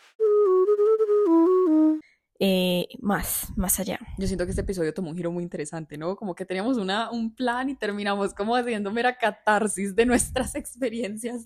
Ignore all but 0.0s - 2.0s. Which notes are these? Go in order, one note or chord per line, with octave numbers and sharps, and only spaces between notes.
A4
G#4
F#4
G#4
G#4
A4
A4
G#4
E4
F#4
D#4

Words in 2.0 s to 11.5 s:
eh, más, más allá. Yo siento que este episodio tomó un giro muy interesante, ¿no? Como que teníamos una, un plan y terminamos como haciendo mera catarsis de nuestras experiencias